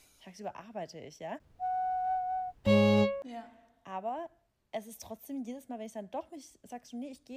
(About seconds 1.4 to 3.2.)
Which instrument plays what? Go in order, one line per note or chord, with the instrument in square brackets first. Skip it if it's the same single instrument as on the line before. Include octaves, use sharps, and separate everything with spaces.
[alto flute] F#5
[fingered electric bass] G#2 [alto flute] G#3 [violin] C#5